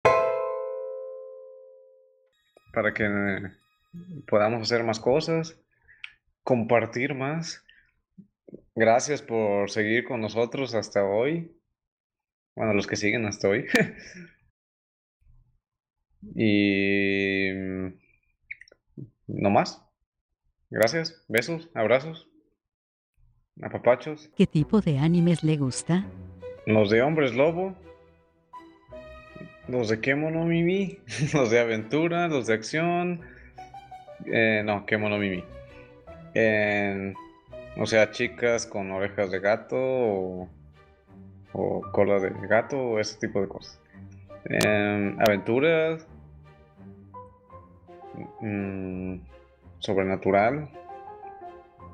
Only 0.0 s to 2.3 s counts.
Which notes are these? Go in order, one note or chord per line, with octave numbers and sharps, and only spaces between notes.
A4 B4 C5 E5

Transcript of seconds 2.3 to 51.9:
para que podamos hacer más cosas, compartir más. Gracias por seguir con nosotros hasta hoy. Bueno, los que siguen hasta hoy. Y mm, no más. Gracias. Besos, abrazos. Apapachos. ¿Qué tipo de animes le gusta? Los de hombres lobo. Los de Kemono Mimi. Los de aventura, los de acción. Eh, no, Kemono Mimi. O sea, chicas con orejas de gato o, o cola de gato o ese tipo de cosas. Em, aventuras. Mm, sobrenatural.